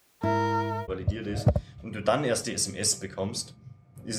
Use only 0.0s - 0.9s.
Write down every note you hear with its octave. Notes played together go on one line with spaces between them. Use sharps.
G#2 E4 A#4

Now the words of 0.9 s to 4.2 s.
validiert ist. Und du dann erst die SMS bekommst, ist